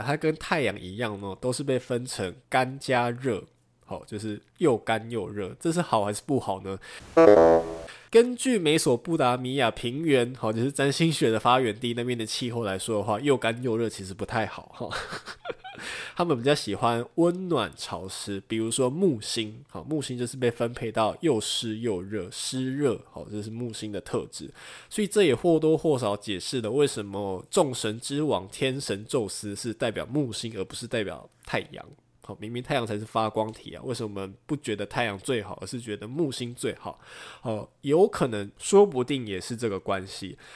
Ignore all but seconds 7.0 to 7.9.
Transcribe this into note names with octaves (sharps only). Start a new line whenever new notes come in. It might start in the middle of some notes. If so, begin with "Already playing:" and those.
E3
G#2
E2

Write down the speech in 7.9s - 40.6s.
根据美索不达米亚平原，好，就是占星学的发源地那边的气候来说的话，又干又热其实不太好哈。他们比较喜欢温暖潮湿，比如说木星，好，木星就是被分配到又湿又热，湿热，好，这是木星的特质，所以这也或多或少解释了为什么众神之王天神宙斯是代表木星，而不是代表太阳。明明太阳才是发光体啊，为什么我们不觉得太阳最好，而是觉得木星最好？哦，有可能，说不定也是这个关系。